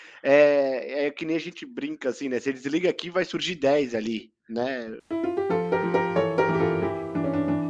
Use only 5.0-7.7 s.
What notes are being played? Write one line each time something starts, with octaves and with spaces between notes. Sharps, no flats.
E4
F4
G4
F3 F4 A4
G4 A#4
F3
G4 A#4
E3 A4 C#5
G4 A#4
E3
G4
F4 A4
E3 E4 G4
E3 D4
C#4
D4
E3 D4